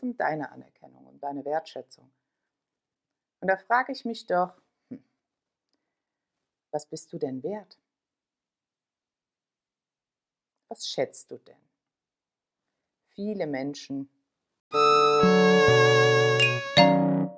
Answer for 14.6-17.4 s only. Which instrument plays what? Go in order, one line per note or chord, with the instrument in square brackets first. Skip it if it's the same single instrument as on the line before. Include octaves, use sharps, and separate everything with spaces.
[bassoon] D3 [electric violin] D#6 E6
[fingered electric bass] F#3 [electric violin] C#5
[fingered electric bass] B2
[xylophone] D#7 F7
[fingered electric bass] D#3 F#3 C#4 [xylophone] D5 F5 A#5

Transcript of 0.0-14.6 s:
es um deine Anerkennung, um deine Wertschätzung? Und da frage ich mich doch, hm, was bist du denn wert? Was schätzt du denn? Viele Menschen